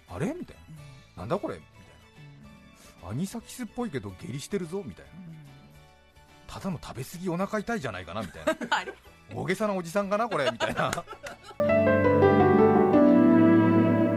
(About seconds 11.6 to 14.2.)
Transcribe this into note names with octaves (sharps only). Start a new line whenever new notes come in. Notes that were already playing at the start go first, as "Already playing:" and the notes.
Already playing: G2 D3 A3 D5
E5
C5
B4
G4
F#4
A4
F#4
A2 F#3 B3 D4 E4